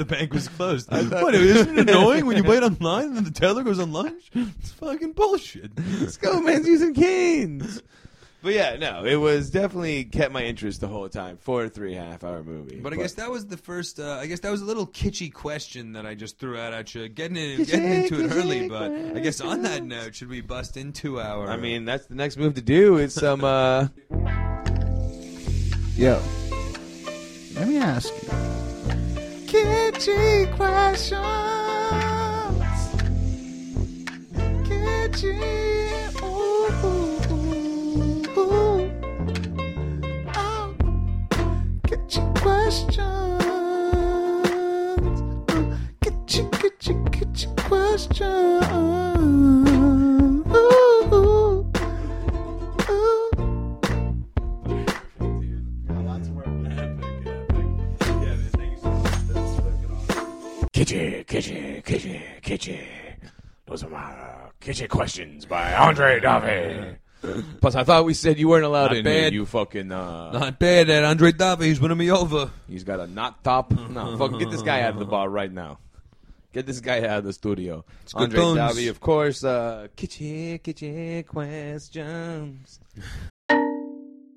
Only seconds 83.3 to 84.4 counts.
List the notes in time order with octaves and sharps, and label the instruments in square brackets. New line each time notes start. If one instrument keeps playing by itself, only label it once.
[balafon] C4 D4 A#4 D5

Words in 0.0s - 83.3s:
bank was closed. what? Isn't it annoying when you wait online and then the teller goes on lunch? It's fucking bullshit. Skullman's using canes. But yeah, no, it was definitely kept my interest the whole time for three half hour movie. But I guess that was the first. Uh, I guess that was a little kitschy question that I just threw out at you, getting in, Kitschy, getting into it early. kitschy But I guess on that note, should we bust into our? I mean, that's the next move to do. It's some. uh Yo, let me ask you. Kitschy questions. Kitschy. Ooh, ooh, questions. Ooh, Kitschy, kitschy, kitschy questions. Ooh, ooh, ooh. Kitschy, kitschy, kitschy, kitschy. Those are my uh, kitschy questions by Andre Davi. Plus, I thought we said you weren't allowed Not in here. You fucking. uh not bad. That Andre Davi, he's winning me over. He's got a knot top. No, fucking get this guy out of the bar right now. Get this guy out of the studio. good Andre tones. Davi, of course. Uh, kitschy, kitschy questions.